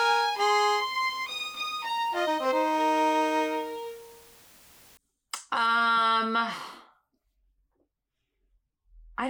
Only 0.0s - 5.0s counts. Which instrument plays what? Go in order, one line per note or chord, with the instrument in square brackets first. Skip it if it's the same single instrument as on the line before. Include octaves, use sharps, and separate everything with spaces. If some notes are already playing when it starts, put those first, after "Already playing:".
Already playing: [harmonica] A#4 [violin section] G#5
[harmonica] G#4 [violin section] C6
[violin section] D#6
D#6
A#5
[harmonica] F4 [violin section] D#5
[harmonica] D#4
[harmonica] C4 [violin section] C5
[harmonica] D#4
[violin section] A#4